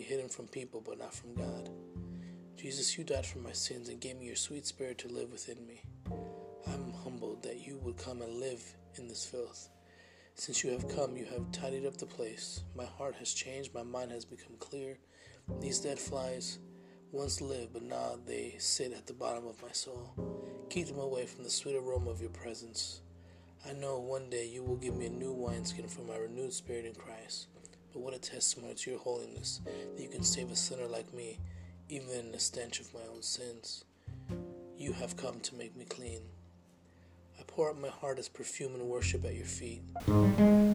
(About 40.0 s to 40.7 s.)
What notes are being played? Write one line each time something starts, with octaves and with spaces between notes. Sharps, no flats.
G#2
G3
G#3